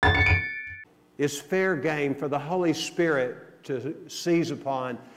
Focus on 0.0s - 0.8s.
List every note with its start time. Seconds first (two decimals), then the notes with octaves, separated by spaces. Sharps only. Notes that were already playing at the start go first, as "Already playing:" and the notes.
0.03 A6
0.15 C#7
0.26 D7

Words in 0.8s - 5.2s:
is fair game for the Holy Spirit to seize upon